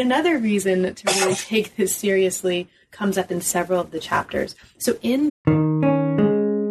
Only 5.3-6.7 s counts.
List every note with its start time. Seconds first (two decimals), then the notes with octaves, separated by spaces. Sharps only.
5.47 D#3
5.83 C#4
6.18 G#3